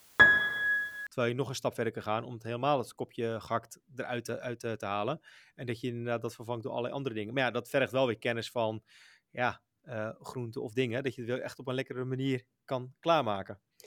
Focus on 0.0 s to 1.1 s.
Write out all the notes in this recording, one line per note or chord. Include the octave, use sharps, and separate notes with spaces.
G#6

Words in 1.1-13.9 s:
Terwijl je nog een stap verder kan gaan om het helemaal het kopje gehakt eruit te, uit te, halen. En dat je inderdaad dat vervangt door allerlei andere dingen. Maar ja, dat vergt wel weer kennis van, ja, uh, groenten of dingen. Dat je het wel echt op een lekkere manier kan klaarmaken.